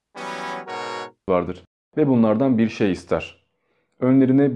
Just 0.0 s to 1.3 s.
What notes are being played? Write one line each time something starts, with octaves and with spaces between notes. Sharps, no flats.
E3 F#3 G3 B3 C#4
G#2 B2 F#4 A#4 C#5 F#5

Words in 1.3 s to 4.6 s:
vardır ve bunlardan bir şey ister. Önlerine